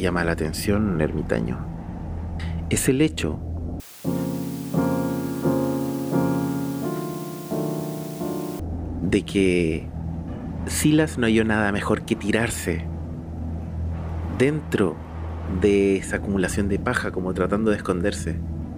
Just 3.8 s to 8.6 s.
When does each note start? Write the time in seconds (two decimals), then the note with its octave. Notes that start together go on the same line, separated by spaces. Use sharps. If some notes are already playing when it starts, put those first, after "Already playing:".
4.04 F2 C#3 F3 A#3
4.74 F2 C#3 F3 A#3
5.43 F2 C#3 F3 A#3
6.12 F2 C#3 F3 A#3
6.81 D#3 F#3 A3 D4 F4
7.51 D#3 F#3 A3 D4 F4
8.20 D#3 F#3 A3 D4 F4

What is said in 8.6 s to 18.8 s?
de que Silas no halló nada mejor que tirarse dentro de esa acumulación de paja como tratando de esconderse.